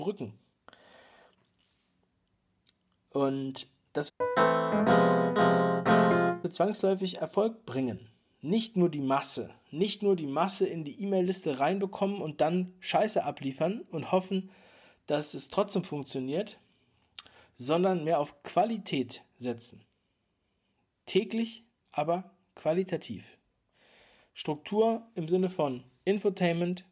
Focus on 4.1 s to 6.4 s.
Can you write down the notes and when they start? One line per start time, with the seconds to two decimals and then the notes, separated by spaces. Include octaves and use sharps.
4.20 B4
4.37 E3 A3 C4 A4
4.72 G#3
4.79 A3
4.87 C3 F3 G#3 B3
5.36 C3 F3 G#3
5.86 C3 F3 G#3 A3
6.11 F4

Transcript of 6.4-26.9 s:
wird zwangsläufig Erfolg bringen nicht nur die Masse, nicht nur die Masse in die E-Mail-Liste reinbekommen und dann Scheiße abliefern und hoffen, dass es trotzdem funktioniert, sondern mehr auf Qualität setzen. Täglich, aber qualitativ. Struktur im Sinne von Infotainment,